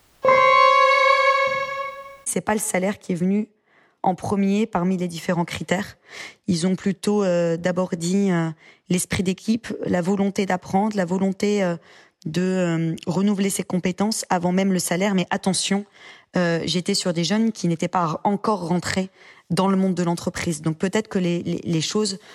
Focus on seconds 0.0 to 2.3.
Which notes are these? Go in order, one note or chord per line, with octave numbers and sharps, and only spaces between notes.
C5 C#5 C6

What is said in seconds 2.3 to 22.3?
C'est pas le salaire qui est venu en premier parmi les différents critères. Ils ont plutôt euh, d'abord dit euh, l'esprit d'équipe, la volonté d'apprendre, la volonté euh, de renouveler ses compétences avant même le salaire. Mais attention, j'étais sur des jeunes qui n'étaient pas encore rentrés dans le monde de l'entreprise. Donc peut-être que les, choses